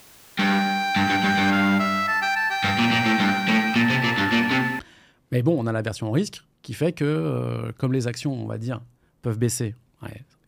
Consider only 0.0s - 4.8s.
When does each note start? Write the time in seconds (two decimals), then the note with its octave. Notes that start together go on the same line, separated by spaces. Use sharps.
0.39 G2 G5
0.96 G2
1.10 G2
1.23 G2
1.37 G2
1.52 F5
1.80 E5
2.08 A5
2.22 G5
2.36 A5
2.50 G5
2.64 G2
2.79 A#2
2.91 A#2
3.06 A2
3.20 G2
3.48 A2
3.76 A#2 A5
3.90 C3
4.04 A#2
4.18 G2
4.32 A#2
4.51 C3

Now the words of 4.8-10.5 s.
Mais bon, on a l'aversion au risque qui fait que, euh, comme les actions, on va dire, peuvent baisser, ouais,